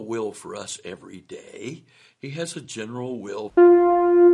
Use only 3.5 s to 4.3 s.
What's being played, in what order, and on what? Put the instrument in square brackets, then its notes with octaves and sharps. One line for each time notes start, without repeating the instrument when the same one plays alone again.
[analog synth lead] F4